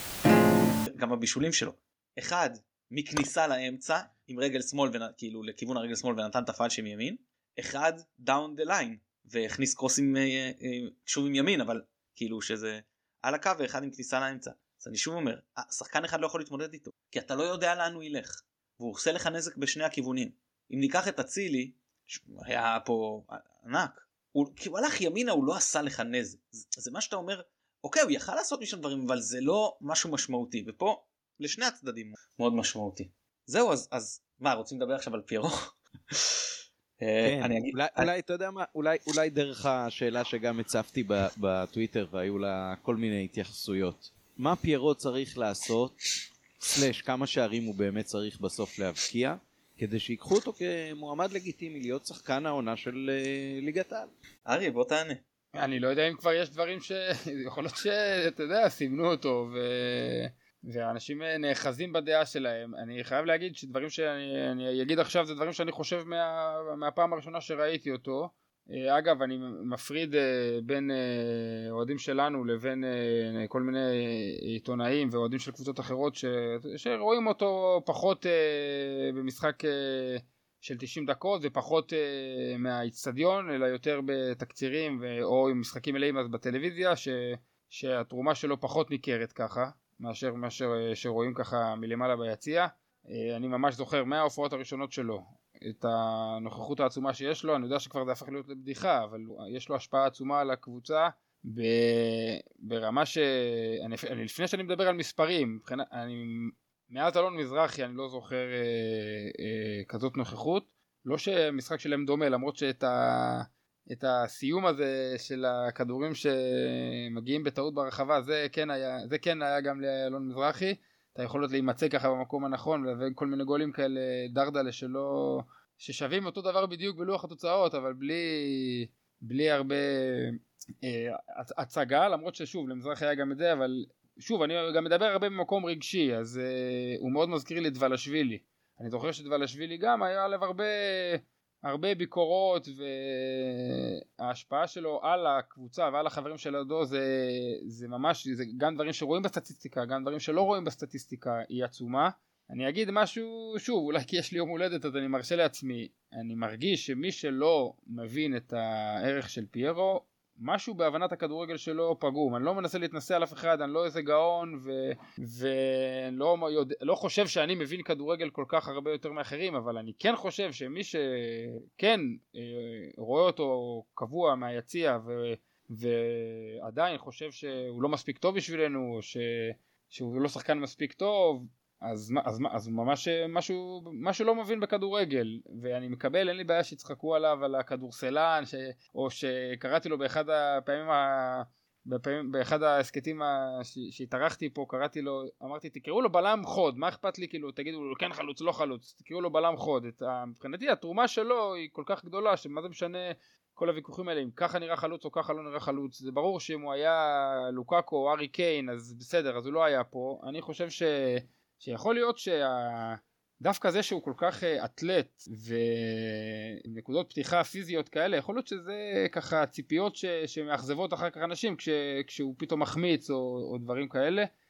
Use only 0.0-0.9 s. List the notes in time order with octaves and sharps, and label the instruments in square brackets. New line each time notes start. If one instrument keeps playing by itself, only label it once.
[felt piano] A2 D4 [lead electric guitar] C3 E3 [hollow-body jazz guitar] F3 G#3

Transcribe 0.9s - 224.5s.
גם הבישולים שלו אחד מכניסה לאמצע עם רגל שמאל כאילו לכיוון הרגל שמאל ונתן את הפאנצ'ים מימין אחד down the line והכניס קרוסים אה, אה, שוב עם ימין אבל כאילו שזה על הקו ואחד עם כניסה לאמצע. אז אני שוב אומר שחקן אחד לא יכול להתמודד איתו כי אתה לא יודע לאן הוא ילך והוא עושה לך נזק בשני הכיוונים. אם ניקח את אצילי היה פה ענק הוא כאילו הלך ימינה הוא לא עשה לך נזק. זה, זה מה שאתה אומר אוקיי הוא יכל לעשות משם דברים אבל זה לא משהו משמעותי ופה לשני הצדדים מאוד משמעותי זהו אז אז מה רוצים לדבר עכשיו על פיירו. אה, כן, אני אגיד, אולי, אתה יודע מה אולי אולי דרך השאלה שגם הצפתי בטוויטר והיו לה כל מיני התייחסויות מה פיירו צריך לעשות סלאש כמה שערים הוא באמת צריך בסוף להבקיע כדי שיקחו אותו כמועמד לגיטימי להיות שחקן העונה של uh, ליגת העל. ארי בוא תענה. אני לא יודע אם כבר יש דברים שיכול להיות שאתה יודע סימנו אותו ו... ואנשים אה, נאחזים בדעה שלהם אני חייב להגיד שדברים שאני אגיד עכשיו זה דברים שאני חושב מה... מהפעם הראשונה שראיתי אותו. אה, אגב אני מפריד אה, בין אוהדים שלנו לבין כל מיני עיתונאים ואוהדים של קבוצות אחרות ש... שרואים אותו פחות במשחק של 90 דקות ופחות מהאיצטדיון אלא יותר בתקצירים או עם משחקים מלאים אז בטלוויזיה ש... שהתרומה שלו פחות ניכרת ככה מאשר מה אה, שרואים ככה מלמעלה ביציע. אה, אני ממש זוכר מההופעות הראשונות שלו את הנוכחות העצומה שיש לו, אני יודע שכבר זה הפך להיות לבדיחה, אבל יש לו השפעה עצומה על הקבוצה ברמה ש... אני, אני, לפני שאני מדבר על מספרים, מבחינת, אני, מאז אלון מזרחי אני לא זוכר אה, אה, כזאת נוכחות, לא שמשחק שלהם דומה למרות שאת ה... את הסיום הזה של הכדורים שמגיעים בטעות ברחבה זה כן היה זה כן היה גם לאלון מזרחי. את היכולת להימצא ככה במקום הנכון וכל מיני גולים כאלה דרדלה שלא ששווים אותו דבר בדיוק בלוח התוצאות אבל בלי בלי הרבה אה, הצגה למרות ששוב למזרחי היה גם את זה אבל שוב אני גם מדבר הרבה במקום רגשי אז אה, הוא מאוד מזכיר לי את ולשווילי. אני זוכר שדבלשווילי גם היה עליו הרבה הרבה ביקורות וההשפעה שלו על הקבוצה ועל החברים של הדו זה, זה ממש זה גם דברים שרואים בסטטיסטיקה גם דברים שלא רואים בסטטיסטיקה היא עצומה. אני אגיד משהו שוב אולי כי יש לי יום הולדת אז אני מרשה לעצמי אני מרגיש שמי שלא מבין את הערך של פיירו משהו בהבנת הכדורגל שלו פגום. אני לא מנסה להתנסה על אף אחד אני לא איזה גאון ולא יודע, לא חושב שאני מבין כדורגל כל כך הרבה יותר מאחרים אבל אני כן חושב שמי שכן אה, רואה אותו קבוע מהיציע ו... ועדיין חושב שהוא לא מספיק טוב בשבילנו ש... שהוא לא שחקן מספיק טוב אז, אז, אז ממש משהו, משהו לא מבין בכדורגל ואני מקבל אין לי בעיה שיצחקו עליו על הכדורסלן ש, או שקראתי לו באחד הפעמים ה... בפעמים, באחד ההסכתים שהתארחתי פה קראתי לו אמרתי תקראו לו בלם חוד מה אכפת לי כאילו תגידו לו כן חלוץ לא חלוץ תקראו לו בלם חוד את, מבחינתי התרומה שלו היא כל כך גדולה שמה זה משנה כל הוויכוחים האלה אם ככה נראה חלוץ או ככה לא נראה חלוץ זה ברור שאם הוא היה לוקאקו או ארי קיין אז בסדר אז הוא לא היה פה אני חושב ש... שיכול להיות שדווקא זה שהוא כל כך אה, אתלט ועם נקודות פתיחה פיזיות כאלה יכול להיות שזה ככה ציפיות ש... שמאכזבות אחר כך אנשים כש... כשהוא פתאום מחמיץ או, או דברים כאלה